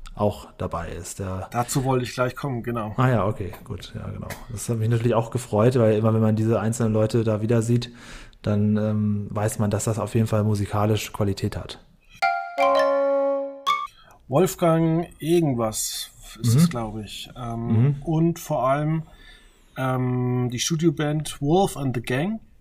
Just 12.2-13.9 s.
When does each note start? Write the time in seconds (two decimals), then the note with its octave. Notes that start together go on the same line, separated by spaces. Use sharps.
12.22 F5 G5 F6
12.58 C#4 F5 G5 C6
12.75 D#5 C6 A6
13.67 C#6 D6 C#7